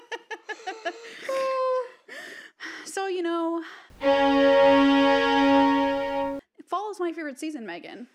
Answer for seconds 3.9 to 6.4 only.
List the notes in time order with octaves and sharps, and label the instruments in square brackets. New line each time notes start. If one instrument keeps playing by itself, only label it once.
[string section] C#4 A#4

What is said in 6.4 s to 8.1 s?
fall is my favorite season, Megan.